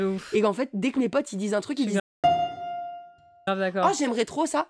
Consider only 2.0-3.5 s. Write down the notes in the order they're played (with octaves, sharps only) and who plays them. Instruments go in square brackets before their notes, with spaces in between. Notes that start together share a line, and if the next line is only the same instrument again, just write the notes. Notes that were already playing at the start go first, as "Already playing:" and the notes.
[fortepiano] F5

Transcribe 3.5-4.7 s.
Oh, j'aimerais trop ça.